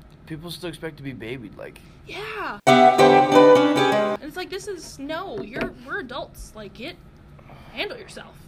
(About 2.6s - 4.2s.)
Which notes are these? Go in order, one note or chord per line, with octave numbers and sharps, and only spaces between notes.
B3 G4 E5 F#5
E2 D3 G4 B4 C5 G5
D4 D#4 B4
C#4 D4
C#4 G4 G#4
G#3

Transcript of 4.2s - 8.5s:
And it's like this is no, you're we're adults. Like get handle yourself.